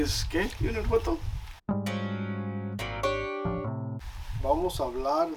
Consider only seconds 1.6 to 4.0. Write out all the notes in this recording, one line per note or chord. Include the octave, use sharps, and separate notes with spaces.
G#2 G3 G#3
F3 F#3 C#4
G#1 A#2 F#3 G3
D4 G4 C#5
D#1 A1 F3
A2 C3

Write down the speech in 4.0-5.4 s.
Vamos a hablar